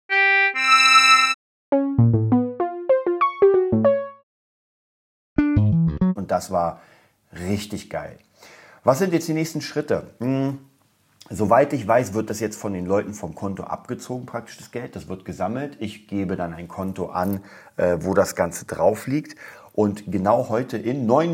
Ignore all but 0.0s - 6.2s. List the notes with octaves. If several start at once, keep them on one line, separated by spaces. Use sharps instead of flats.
G4
C4 E6
C#4
A#2
A2
B3
F4
C5
F4
C#6
G4
F#4
A2
C#5
D4
G#2
E3
D2
F#3